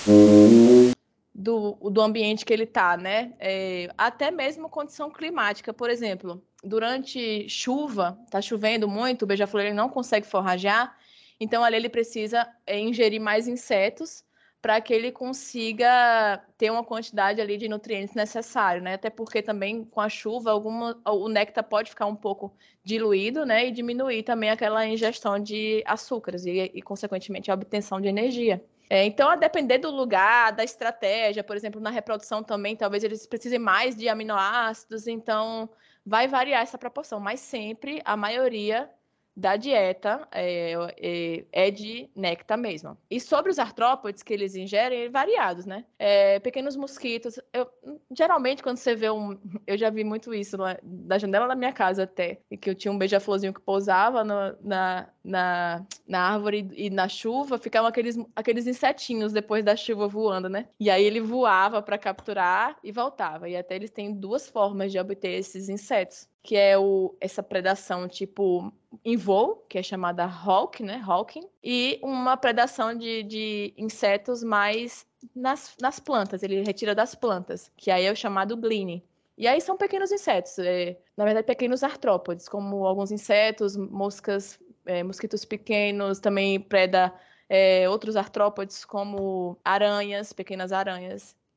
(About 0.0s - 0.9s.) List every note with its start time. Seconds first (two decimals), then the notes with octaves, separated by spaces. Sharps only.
0.08 G#2
0.27 G#2
0.47 A#2
0.67 B2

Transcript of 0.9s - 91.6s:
do, do ambiente que ele está, né? É, até mesmo condição climática, por exemplo, durante chuva, está chovendo muito, o beija-flor não consegue forragear, então ali ele precisa é, ingerir mais insetos para que ele consiga ter uma quantidade ali de nutrientes necessário, né? Até porque também com a chuva alguma, o néctar pode ficar um pouco diluído, né? E diminuir também aquela ingestão de açúcares e, e consequentemente a obtenção de energia. É, então, a depender do lugar, da estratégia, por exemplo, na reprodução também, talvez eles precisem mais de aminoácidos, então vai variar essa proporção, mas sempre a maioria da dieta é, é, é, de néctar mesmo. E sobre os artrópodes que eles ingerem, variados, né? É, pequenos mosquitos. Eu, geralmente, quando você vê um. Eu já vi muito isso da janela da minha casa até. E que eu tinha um beija-florzinho que pousava no, na, na, na árvore e na chuva, ficavam aqueles, aqueles insetinhos depois da chuva voando, né? E aí ele voava para capturar e voltava. E até eles têm duas formas de obter esses insetos que é o, essa predação tipo em voo, que é chamada hawk, né, hawking, e uma predação de, de insetos mais nas, nas plantas, ele retira das plantas, que aí é o chamado gleaning. E aí são pequenos insetos, é, na verdade pequenos artrópodes, como alguns insetos, moscas, é, mosquitos pequenos, também preda é, outros artrópodes como aranhas, pequenas aranhas.